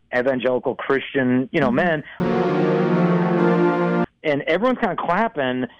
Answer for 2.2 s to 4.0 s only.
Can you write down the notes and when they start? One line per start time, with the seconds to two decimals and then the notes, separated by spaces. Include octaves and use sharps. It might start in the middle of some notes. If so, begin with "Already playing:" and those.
Already playing: D3 F3 F#3 A#3
2.47 D#3 F3 F#3 A#3
2.92 D#3 F#3 A3
3.37 F3 A#3 D4 F4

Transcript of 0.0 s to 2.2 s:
evangelical Christian, you know, mm-hmm. men,